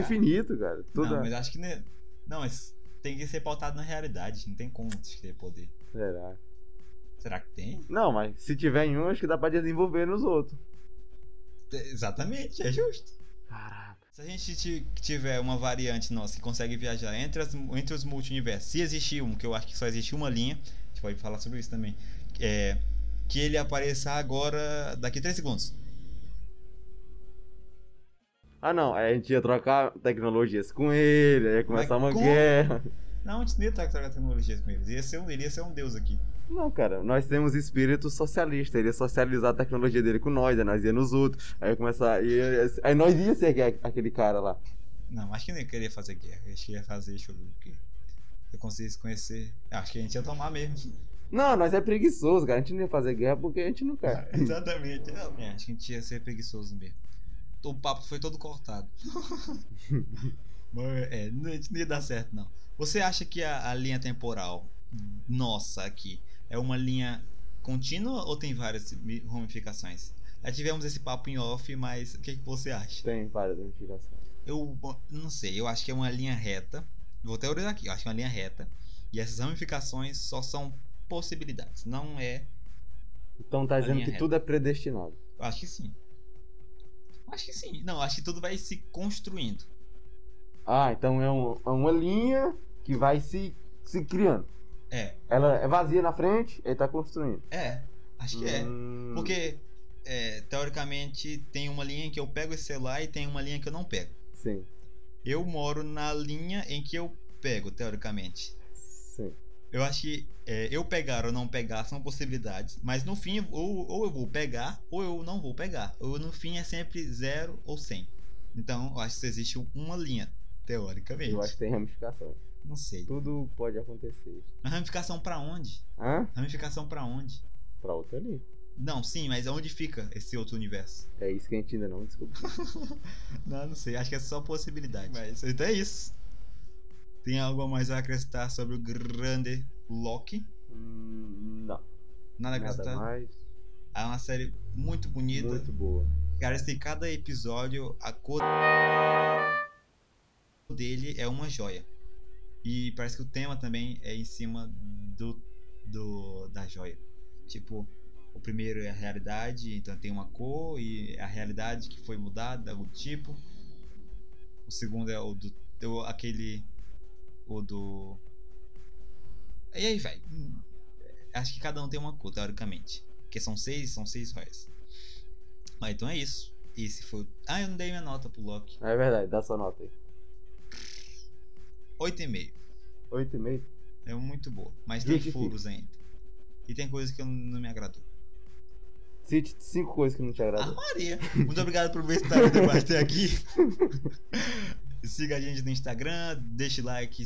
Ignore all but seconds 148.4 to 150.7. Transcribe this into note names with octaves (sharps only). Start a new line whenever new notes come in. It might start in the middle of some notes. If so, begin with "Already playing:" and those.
Already playing: D#2 D#3 B3
D#5
D#5
D#5
D5